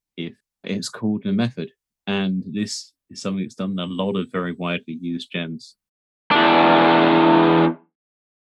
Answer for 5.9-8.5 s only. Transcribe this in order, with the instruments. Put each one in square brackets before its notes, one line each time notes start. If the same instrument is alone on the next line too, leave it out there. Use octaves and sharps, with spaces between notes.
[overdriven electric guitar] E2 D4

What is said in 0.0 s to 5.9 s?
if it's called a method, and this is something that's done in a lot of very widely used gems.